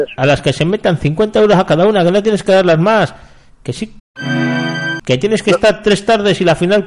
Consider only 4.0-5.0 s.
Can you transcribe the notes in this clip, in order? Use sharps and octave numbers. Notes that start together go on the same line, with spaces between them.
C#3 E3 B3 E4 G6
G6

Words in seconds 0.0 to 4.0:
a las que se metan 50 euros a cada una, que no tienes que darlas más. Que sí,